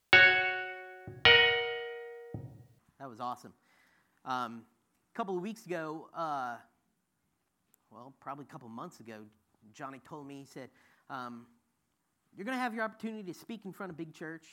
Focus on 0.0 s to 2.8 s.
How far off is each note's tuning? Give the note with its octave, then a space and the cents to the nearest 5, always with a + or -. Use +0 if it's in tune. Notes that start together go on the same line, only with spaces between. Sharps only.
F#4 +0 C#5 -5
A#4 +20 D#5 +0 F#5 +0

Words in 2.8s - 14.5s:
that was awesome. Um, a couple of weeks ago, uh, well, probably a couple months ago, Johnny told me, he said, um, You're going to have your opportunity to speak in front of big church.